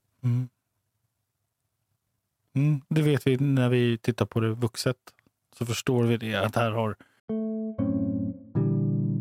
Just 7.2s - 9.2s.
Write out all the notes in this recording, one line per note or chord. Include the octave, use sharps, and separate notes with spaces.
A3
F#2 A2 C4 C#4
A#2 D3 E3 G3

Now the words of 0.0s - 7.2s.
Mm. Mm. Det vet vi när vi tittar på det vuxet. Så förstår vi det att här har